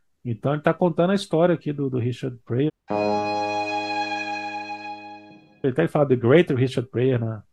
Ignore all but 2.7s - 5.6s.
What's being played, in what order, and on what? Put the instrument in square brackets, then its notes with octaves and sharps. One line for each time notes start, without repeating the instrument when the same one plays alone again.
[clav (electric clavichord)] G#2 [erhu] G#5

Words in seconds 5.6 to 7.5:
Ele até fala The Great Richard Pryor, né?